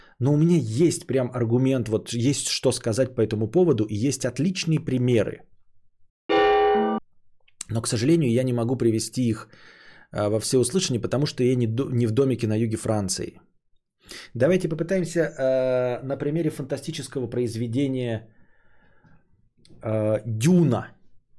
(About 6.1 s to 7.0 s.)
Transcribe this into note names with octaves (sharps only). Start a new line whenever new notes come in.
E4 G#4 B4 C5 G5
A3